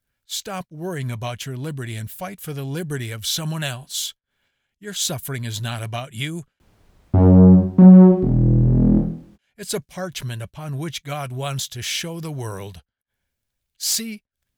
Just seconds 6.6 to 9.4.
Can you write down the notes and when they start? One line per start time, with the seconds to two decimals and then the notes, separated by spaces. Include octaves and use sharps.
7.14 F#2
7.78 F#3
8.23 E1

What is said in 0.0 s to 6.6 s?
stop worrying about your liberty and fight for the liberty of someone else. Your suffering is not about you,